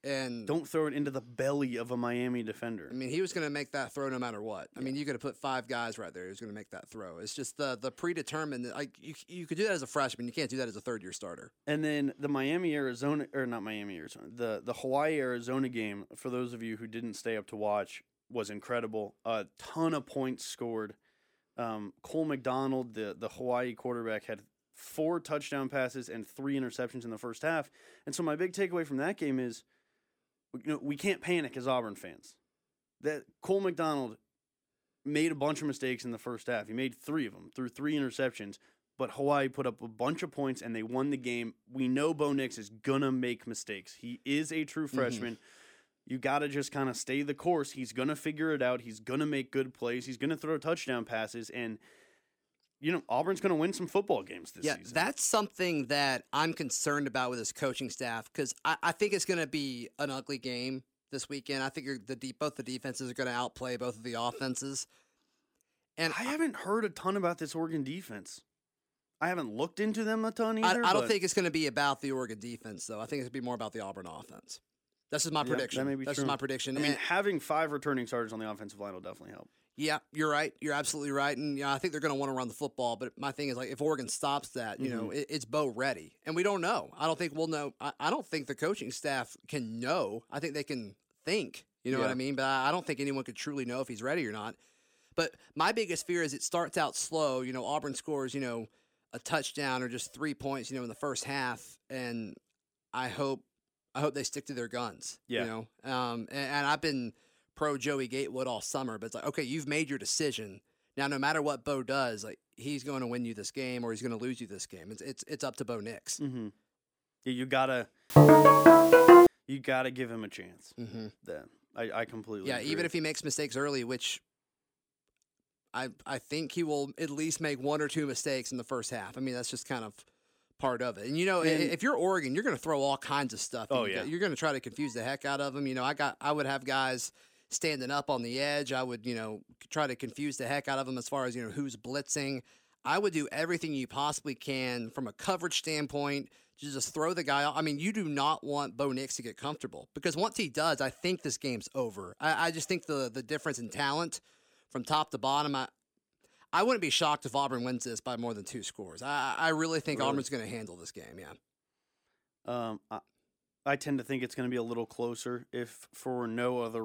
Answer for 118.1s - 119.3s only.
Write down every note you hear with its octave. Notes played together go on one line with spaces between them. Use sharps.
D3
D#4
C#5
E4
B4
F4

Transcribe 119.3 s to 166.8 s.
you gotta give him a chance. Mm-hmm. Then I, I completely Yeah, agree. even if he makes mistakes early, which I I think he will at least make one or two mistakes in the first half. I mean, that's just kind of part of it. And you know, And- if you're Oregon, you're going to throw all kinds of stuff. Oh, yeah. you're going to try to confuse the heck out of them. You know, I got I would have guys standing up on the edge. I would you know try to confuse the heck out of them as far as you know who's blitzing. I would do everything you possibly can from a coverage standpoint to just throw the guy. out. I mean, you do not want Bo Nix to get comfortable because once he does, I think this game's over. I, I just think the the difference in talent from top to bottom. I, I wouldn't be shocked if Auburn wins this by more than two scores. I, I really think Really? Auburn's going to handle this game. Yeah. Um, I, I tend to think it's going to be a little closer, if for no other